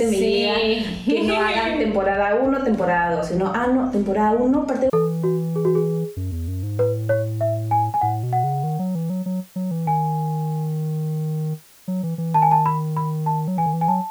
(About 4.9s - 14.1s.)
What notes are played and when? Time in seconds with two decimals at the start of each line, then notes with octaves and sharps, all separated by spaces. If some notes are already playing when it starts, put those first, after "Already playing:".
4.93 E3 A4
5.24 F#4
5.56 G#4
5.65 F#4
5.75 G#4
6.17 F#2
6.32 E2
6.48 F#2
6.63 G#2
6.78 A2 B4
7.09 C#5
7.41 E5
7.71 G#5
7.94 G#5
8.01 A2 F#5
8.23 B2
8.33 F#5
8.44 C#3
8.64 D#3
8.79 F#3
8.95 E3
9.10 F#3
9.26 F#3
9.56 F#3
9.71 E3
9.87 D#3 G#5
11.88 F#3
12.03 E3
12.18 E3
12.34 D#3 A5
12.42 G#5
12.51 A5
12.66 B5
12.97 B5
13.26 A5
13.48 F#3
13.58 E3 G#5
13.66 D#3
13.74 E3
13.81 G#5
13.88 F#3 A5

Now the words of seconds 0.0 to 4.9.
me Sí. llega que no hagan temporada 1, temporada 2, sino, ah, no, temporada 1, parte